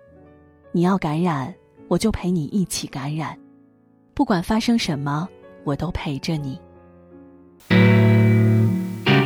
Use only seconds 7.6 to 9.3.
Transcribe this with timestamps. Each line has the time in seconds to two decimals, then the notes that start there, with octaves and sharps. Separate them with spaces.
7.71 A2 F#3 E4 B4
9.06 C#3 G3 G#3 F#4 G4 A#4